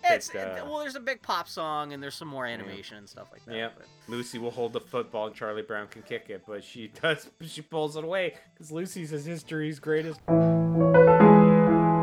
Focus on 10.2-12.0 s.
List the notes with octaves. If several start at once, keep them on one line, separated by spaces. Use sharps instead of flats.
A2 E3 E4
E3
C#5
B4
A4
E3 G#3 G#4
E3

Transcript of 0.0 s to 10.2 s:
it's it, uh, well, there's a big pop song, and there's some more animation and stuff like that. Yep. but- Lucy will hold the football and Charlie Brown can kick it, but she does. She pulls it away because Lucy's his history's greatest.